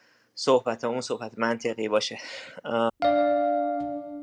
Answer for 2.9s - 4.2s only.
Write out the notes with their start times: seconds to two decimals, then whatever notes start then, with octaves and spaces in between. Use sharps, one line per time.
3.02 D4 D5 F5